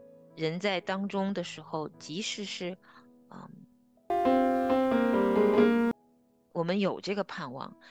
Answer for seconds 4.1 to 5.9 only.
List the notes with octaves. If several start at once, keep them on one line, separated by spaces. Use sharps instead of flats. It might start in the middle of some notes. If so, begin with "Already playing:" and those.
Already playing: F4 G4
C4
C4
A#3
G3
G#3
G#3
A#3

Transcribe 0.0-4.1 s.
人在当中的时候，即使是，嗯，